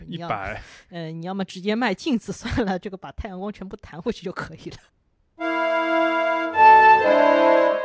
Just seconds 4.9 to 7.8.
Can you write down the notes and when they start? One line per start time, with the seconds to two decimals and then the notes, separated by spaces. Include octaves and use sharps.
5.40 A#3 E4 F5
6.53 F#2 B2 A4 A5
7.04 G#3 D4 E4 C5 C#5 D#5